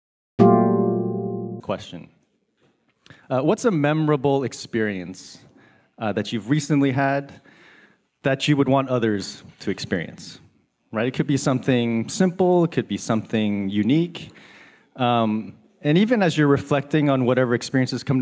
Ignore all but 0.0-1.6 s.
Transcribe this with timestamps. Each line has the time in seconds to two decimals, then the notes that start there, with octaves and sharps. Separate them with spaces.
0.39 A#2 F#3 G3 A3 F4 G4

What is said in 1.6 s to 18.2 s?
question uh, What's a memorable experience uh, that you've recently had that you would want others to experience? Right? It could be something simple, it could be something unique. Um, and even as you're reflecting on whatever experiences come